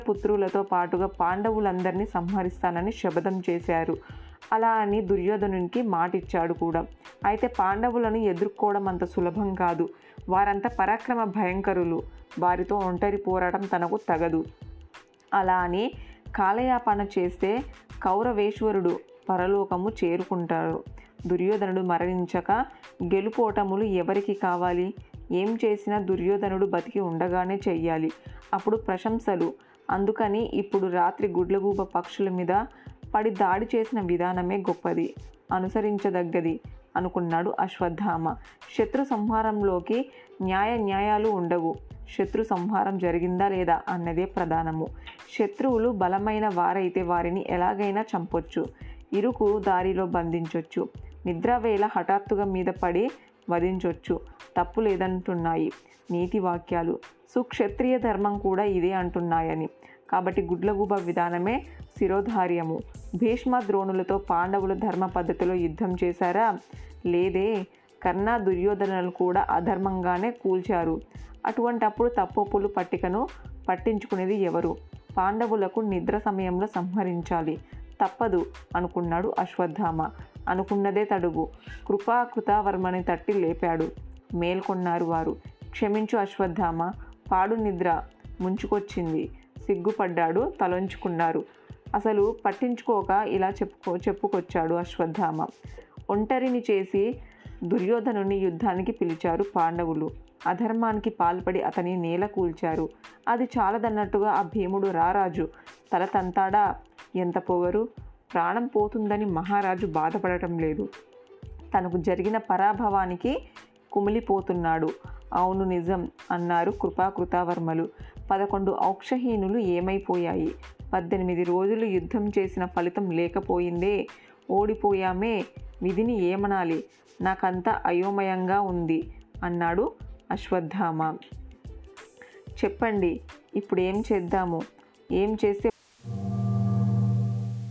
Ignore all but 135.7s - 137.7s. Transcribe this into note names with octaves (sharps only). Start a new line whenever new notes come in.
G2 A#2